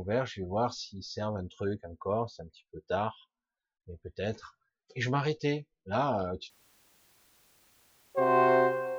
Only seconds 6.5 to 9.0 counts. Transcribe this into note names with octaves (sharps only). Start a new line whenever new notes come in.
C3 F#4 C5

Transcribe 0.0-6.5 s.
ouvert, je vais voir s'ils servent un truc encore. C'est un petit peu tard, mais peut-être. Et je m'arrêtais. Là, tu